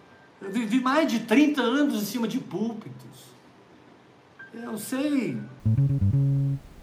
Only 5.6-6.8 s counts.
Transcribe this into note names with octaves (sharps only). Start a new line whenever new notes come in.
A2
C#3
C#3
G2
C#3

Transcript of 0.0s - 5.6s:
Eu vivi mais de 30 anos em cima de púlpitos. Eu sei